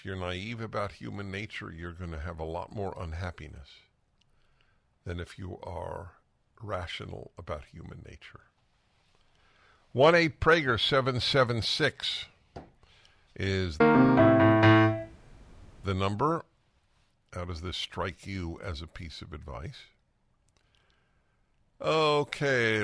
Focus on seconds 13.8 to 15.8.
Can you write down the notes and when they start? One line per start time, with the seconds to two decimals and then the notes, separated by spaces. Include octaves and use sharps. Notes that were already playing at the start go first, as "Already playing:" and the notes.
Already playing: D#3 A#3
13.95 C3
14.17 A2 E4
14.40 A2
14.63 A2